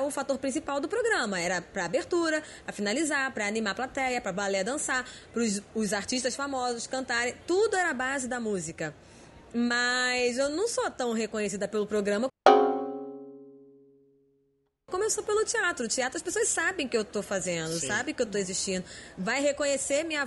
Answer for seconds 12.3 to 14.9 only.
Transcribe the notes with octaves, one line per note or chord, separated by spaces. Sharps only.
C#3 C4 F#4